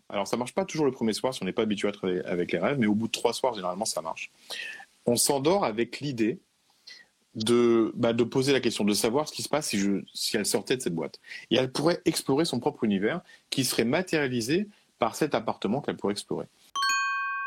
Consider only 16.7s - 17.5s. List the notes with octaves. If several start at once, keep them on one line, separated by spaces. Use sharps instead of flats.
C#6
G6
D#7